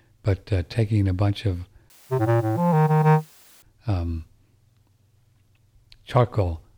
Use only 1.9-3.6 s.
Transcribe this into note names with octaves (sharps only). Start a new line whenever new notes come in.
C3
A2
A#2
A2
F3
D#3
D#3
D#3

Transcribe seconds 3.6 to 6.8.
um, charcoal